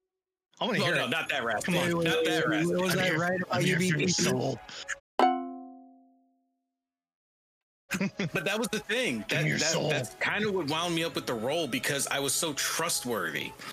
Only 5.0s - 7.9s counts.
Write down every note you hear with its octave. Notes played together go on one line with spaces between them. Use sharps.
C4 F4 F#5